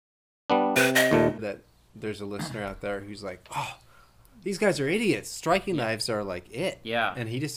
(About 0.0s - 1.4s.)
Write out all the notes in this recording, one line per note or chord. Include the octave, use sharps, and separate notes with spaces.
G3 B3 D4
C3 B4
D#5
D#2 A#2 A3